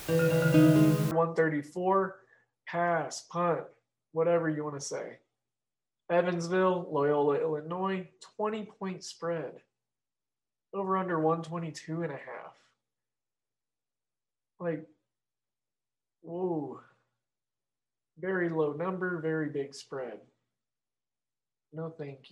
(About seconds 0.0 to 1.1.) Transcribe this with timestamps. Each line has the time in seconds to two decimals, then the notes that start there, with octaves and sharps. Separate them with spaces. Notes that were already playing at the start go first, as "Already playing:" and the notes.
0.08 D#3 E3
0.19 C#3
0.31 D#3 E3
0.42 C#3
0.53 D#3 D#4
0.76 G#3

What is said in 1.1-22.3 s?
134. Pass, punt, whatever you want to say. Evansville, Loyola, Illinois, 20 point spread. Over under 122 and a half. Like, whoa. Very low number, very big spread. No, thank